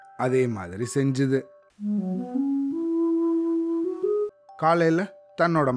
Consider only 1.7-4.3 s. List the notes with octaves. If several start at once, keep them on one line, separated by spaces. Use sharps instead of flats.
G#3
F#3
B3
C#4
E4
F#4
G#4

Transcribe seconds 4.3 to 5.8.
காலையில் தன்னோட